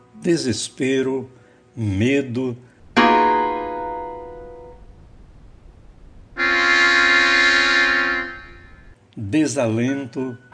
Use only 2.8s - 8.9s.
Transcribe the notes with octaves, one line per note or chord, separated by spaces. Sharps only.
A#3 B3 D#4 F4 F#4 G#4
C4 C#4 F4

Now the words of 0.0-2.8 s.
desespero, medo,